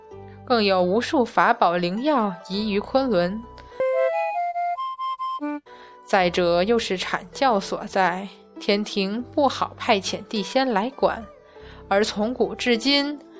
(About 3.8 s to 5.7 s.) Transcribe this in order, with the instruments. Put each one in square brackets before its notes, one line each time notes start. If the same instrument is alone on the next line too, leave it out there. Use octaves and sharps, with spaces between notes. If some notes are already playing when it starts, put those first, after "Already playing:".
Already playing: [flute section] C5
E5
G#5
F5
F5
C6
C6
C6
D4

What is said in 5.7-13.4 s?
再者，又是阐教所在，天庭不好派遣地仙来管。而从古至今，